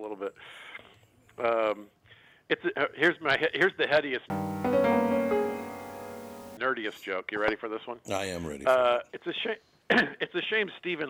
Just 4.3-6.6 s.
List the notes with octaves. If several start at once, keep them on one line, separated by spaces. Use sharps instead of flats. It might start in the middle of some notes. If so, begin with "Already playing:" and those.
Already playing: G2 D#3
B3
C#4
A#3
B3
C#4
G#4